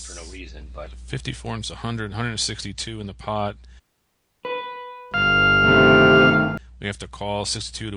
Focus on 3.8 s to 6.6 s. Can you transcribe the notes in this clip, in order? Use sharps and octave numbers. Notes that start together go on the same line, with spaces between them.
B4
G1 F5
C3 D#3 A3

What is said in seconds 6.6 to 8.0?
We have to call 62 to